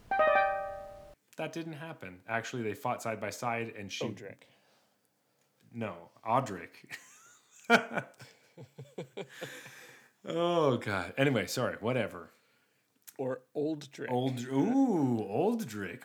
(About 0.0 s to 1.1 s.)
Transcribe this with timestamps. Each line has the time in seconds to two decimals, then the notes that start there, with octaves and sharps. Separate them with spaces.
0.11 G5
0.19 D#5
0.27 D5
0.35 G5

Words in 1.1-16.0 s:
That didn't happen. Actually, they fought side by side, and she Odric. no Odric. oh God. Anyway, sorry. Whatever. Or Old Drick. Old. Ooh, old Drick.